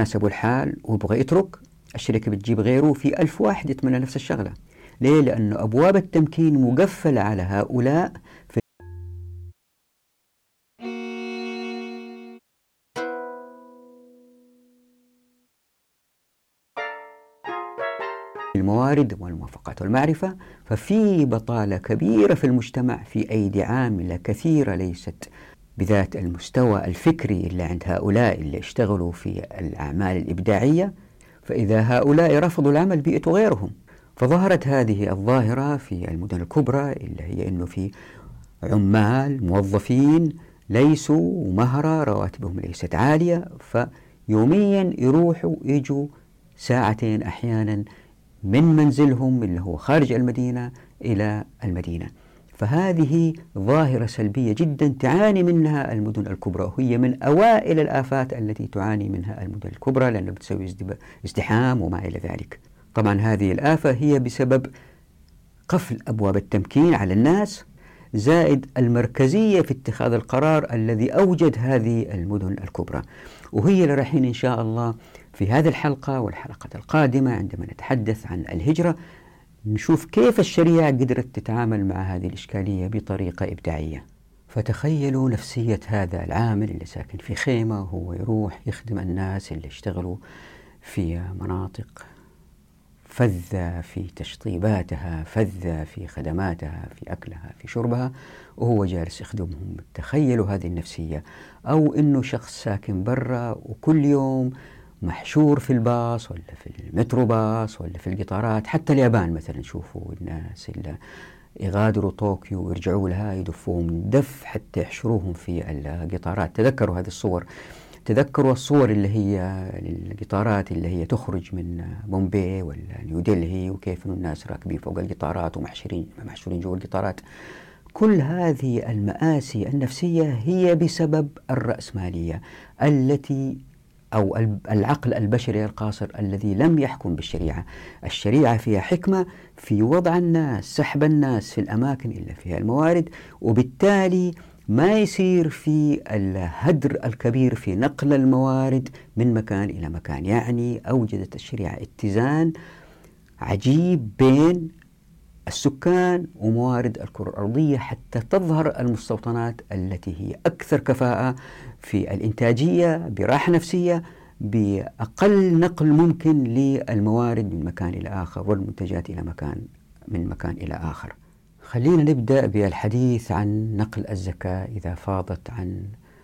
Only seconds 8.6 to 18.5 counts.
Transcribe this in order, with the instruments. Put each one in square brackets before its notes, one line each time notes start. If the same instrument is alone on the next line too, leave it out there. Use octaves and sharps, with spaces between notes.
[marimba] F2
[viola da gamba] A#3 F#4
[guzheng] B3 E4 B4 C5
[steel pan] A4 D5 F5 A#5 D6
F4 G#4 G#5 A#5
A#4 C#5 E5
G4 A#4 A5 A#5 C6
G#4 A#5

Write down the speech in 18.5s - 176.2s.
الموارد والموافقات والمعرفة ففي بطالة كبيرة في المجتمع في أيدي عاملة كثيرة ليست بذات المستوى الفكري اللي عند هؤلاء اللي اشتغلوا في الأعمال الإبداعية فإذا هؤلاء رفضوا العمل بيئتوا غيرهم. فظهرت هذه الظاهرة في المدن الكبرى اللي هي أنه في عمال موظفين ليسوا مهرة رواتبهم ليست عالية فيوميا يروحوا يجوا ساعتين أحيانا من منزلهم اللي هو خارج المدينة إلى المدينة. فهذه ظاهرة سلبية جدا تعاني منها المدن الكبرى وهي من أوائل الآفات التي تعاني منها المدن الكبرى لأنها بتسوي ازدحام وما إلى ذلك. طبعا هذه الآفة هي بسبب قفل أبواب التمكين على الناس زائد المركزية في اتخاذ القرار الذي أوجد هذه المدن الكبرى. وهي اللي رايحين إن شاء الله في هذه الحلقة والحلقة القادمة عندما نتحدث عن الهجرة نشوف كيف الشريعة قدرت تتعامل مع هذه الإشكالية بطريقة إبداعية. فتخيلوا نفسية هذا العامل اللي ساكن في خيمة وهو يروح يخدم الناس اللي يشتغلوا في مناطق فذة في تشطيباتها فذة في خدماتها في أكلها في شربها وهو جالس يخدمهم. تخيلوا هذه النفسية. أو أنه شخص ساكن برا وكل يوم محشور في الباص ولا في المترو باص ولا في القطارات. حتى اليابان مثلا شوفوا الناس اللي يغادروا طوكيو ويرجعوا لها يدفوهم دف حتى يحشروهم في القطارات. تذكروا هذه الصور؟ تذكروا الصور اللي هي القطارات اللي هي تخرج من بومبي ولا نيودلهي وكيف الناس راكبين فوق القطارات ومحشرين محشورين جوا القطارات. كل هذه المآسي النفسية هي بسبب الرأسمالية التي أو العقل البشري القاصر الذي لم يحكم بالشريعة. الشريعة فيها حكمة في وضع الناس سحب الناس في الأماكن اللي فيها الموارد وبالتالي ما يصير في الهدر الكبير في نقل الموارد من مكان إلى مكان. يعني أوجدت الشريعة اتزان عجيب بين السكان وموارد الكرة الأرضية حتى تظهر المستوطنات التي هي أكثر كفاءة في الإنتاجية براحة نفسية بأقل نقل ممكن للموارد من مكان إلى آخر والمنتجات إلى مكان من مكان إلى آخر. خلينا نبدأ بالحديث عن نقل الزكاة إذا فاضت عن